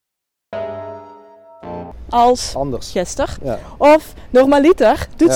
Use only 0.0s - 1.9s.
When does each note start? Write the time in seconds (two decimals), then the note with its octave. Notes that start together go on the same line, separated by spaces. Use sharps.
0.53 G2 G#3 E5 A#5
1.63 A#1 F2 A5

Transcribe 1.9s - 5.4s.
als Anders. gisteren? Ja, Of normaliter doet Ja.